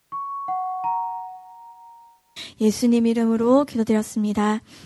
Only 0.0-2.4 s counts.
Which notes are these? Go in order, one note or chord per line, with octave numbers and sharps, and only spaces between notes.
C#6
F#5
A#5